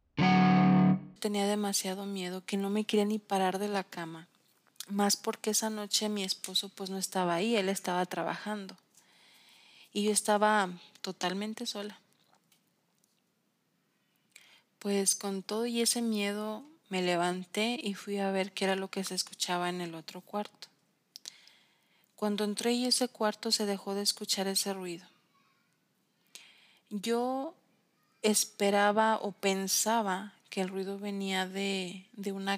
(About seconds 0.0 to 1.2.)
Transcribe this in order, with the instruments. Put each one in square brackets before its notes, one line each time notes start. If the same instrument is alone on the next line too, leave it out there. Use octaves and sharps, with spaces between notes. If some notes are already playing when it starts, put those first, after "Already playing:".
[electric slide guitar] D3 F#3 F#5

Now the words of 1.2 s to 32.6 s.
tenía demasiado miedo que no me quería ni parar de la cama, más porque esa noche mi esposo pues no estaba ahí, él estaba trabajando y yo estaba totalmente sola. Pues con todo y ese miedo me levanté y fui a ver qué era lo que se escuchaba en el otro cuarto. Cuando entré y ese cuarto se dejó de escuchar ese ruido. Yo esperaba o pensaba que el ruido venía de, de una